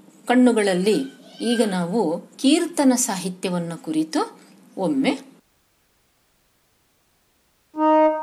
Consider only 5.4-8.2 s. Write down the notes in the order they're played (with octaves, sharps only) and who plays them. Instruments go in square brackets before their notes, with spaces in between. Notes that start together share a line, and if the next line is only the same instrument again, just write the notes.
[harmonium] D#4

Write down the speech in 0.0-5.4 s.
ಕಣ್ಣುಗಳಲ್ಲಿ ಈಗ ನಾವು ಕೀರ್ತನ ಸಾಹಿತ್ಯವನ್ನು ಕುರಿತು ಒಮ್ಮೆ